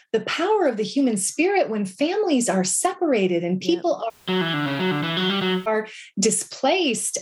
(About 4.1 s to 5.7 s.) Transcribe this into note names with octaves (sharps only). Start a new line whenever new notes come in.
F#3
E3
D3
C#3
F#3
D3
E3
F#3
G3
F#3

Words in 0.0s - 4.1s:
the power of the human spirit when families are separated and people yeah.